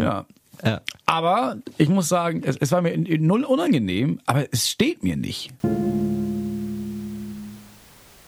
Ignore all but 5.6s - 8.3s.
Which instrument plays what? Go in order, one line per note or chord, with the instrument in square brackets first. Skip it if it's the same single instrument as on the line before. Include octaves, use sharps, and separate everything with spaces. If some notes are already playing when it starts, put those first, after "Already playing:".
[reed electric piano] D2 A2 G#3 F4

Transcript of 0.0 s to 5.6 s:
Ja. Ja. Aber ich muss sagen, es, es war mir null unangenehm, aber es steht mir nicht.